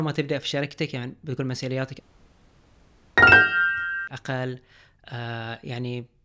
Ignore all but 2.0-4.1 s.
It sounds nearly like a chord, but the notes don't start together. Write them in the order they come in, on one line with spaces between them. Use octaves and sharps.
A#6 F6 E7 G6